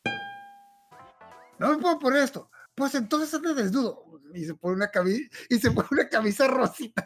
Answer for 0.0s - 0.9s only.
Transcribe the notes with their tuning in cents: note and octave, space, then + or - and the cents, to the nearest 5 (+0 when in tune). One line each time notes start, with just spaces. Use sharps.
G5 +40